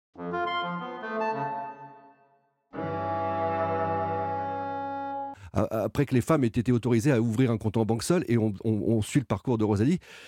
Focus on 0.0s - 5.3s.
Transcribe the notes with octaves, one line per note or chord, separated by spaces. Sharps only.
F2
F4
C6
F3
B3
A3
A5
C#3
G2 E3 C#4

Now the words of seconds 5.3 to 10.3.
que les femmes aient été autorisées à ouvrir un compte en banque seule, et on, on- on suit le parcours de Rosalie,